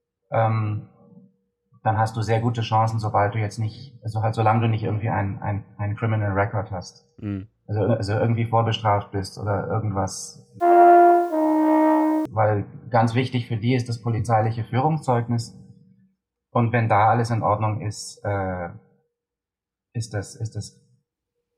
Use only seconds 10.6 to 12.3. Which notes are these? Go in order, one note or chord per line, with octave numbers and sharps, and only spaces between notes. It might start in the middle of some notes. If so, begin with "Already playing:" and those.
Already playing: F4
D#4